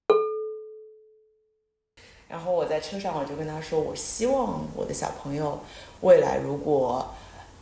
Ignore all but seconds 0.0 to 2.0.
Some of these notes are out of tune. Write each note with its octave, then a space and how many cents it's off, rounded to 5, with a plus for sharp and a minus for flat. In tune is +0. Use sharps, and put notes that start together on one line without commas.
A4 -25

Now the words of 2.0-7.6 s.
然后我在车上我就跟他说，我希望我的小朋友未来如果